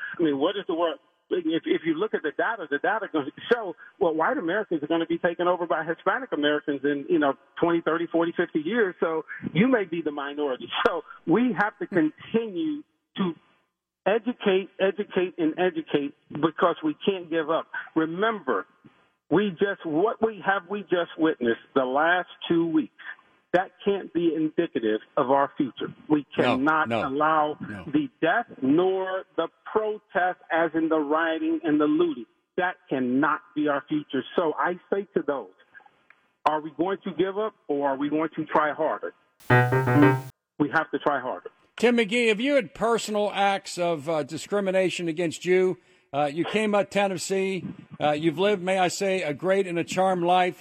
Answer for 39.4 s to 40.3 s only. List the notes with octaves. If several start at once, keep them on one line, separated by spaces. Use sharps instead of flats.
B2
C3
B2
D3
C3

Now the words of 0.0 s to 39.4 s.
I mean, what is the word? If, if you look at the data, the data going to show well, white Americans are going to be taken over by Hispanic Americans in, you know, 20, 30, 40, 50 years. So you may be the minority. So we have to continue to educate, educate, and educate because we can't give up. Remember, we just, what we have we just witnessed the last two weeks that can't be indicative of our future. We cannot no, allow no. the death nor the protest, as in the rioting and the looting. That cannot be our future. So I say to those, are we going to give up or are we going to try harder?